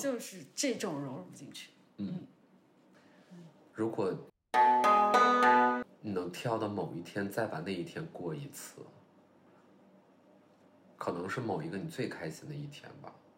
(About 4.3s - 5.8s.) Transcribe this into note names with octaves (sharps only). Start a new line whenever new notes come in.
B2
G#3
B3
B2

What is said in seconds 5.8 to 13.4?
你能跳到某一天，再把那一天过一次，可能是某一个你最开心的一天吧。